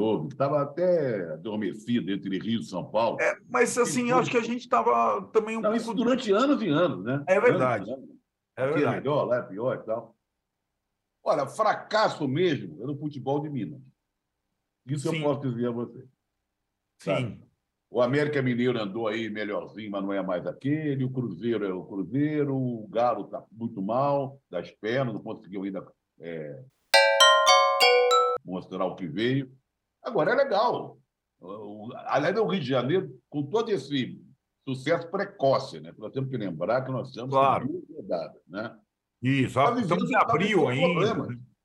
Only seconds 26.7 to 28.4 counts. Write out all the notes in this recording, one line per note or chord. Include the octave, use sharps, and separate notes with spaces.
C#5 E5 G5 A5 G6 F7
D#5 C6 F6 A#6
C#5 F#5 C6 D6
B4 F#5 G5 D7 F7
E6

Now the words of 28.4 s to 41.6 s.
mostrar o que veio. Agora, é legal. Além do Rio de Janeiro, com todo esse sucesso precoce, né? Nós temos que lembrar que nós estamos claro. rodadas, né? Isso, estamos em abril ainda. Né?